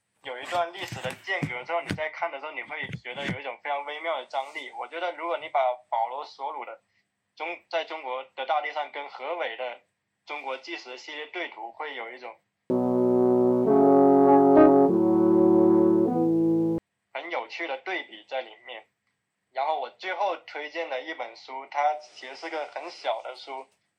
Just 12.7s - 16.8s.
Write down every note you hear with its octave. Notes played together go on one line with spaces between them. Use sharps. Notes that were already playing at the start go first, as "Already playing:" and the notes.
Already playing: B2 F#3
C#3 F#3 A3
C#4
D#4
A2 F#3
A2 E3 B3